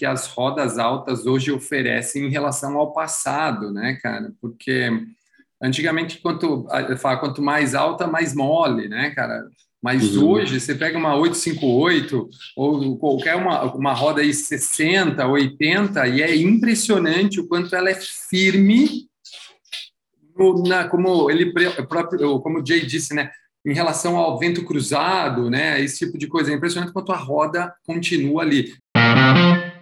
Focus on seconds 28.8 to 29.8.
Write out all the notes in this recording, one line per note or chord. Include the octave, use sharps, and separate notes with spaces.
A#2
C3
F3